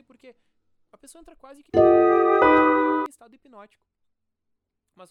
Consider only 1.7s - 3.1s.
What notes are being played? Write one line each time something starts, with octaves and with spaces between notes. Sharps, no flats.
F4 G4 A4 D#5 F#5 D#6
D#4 B4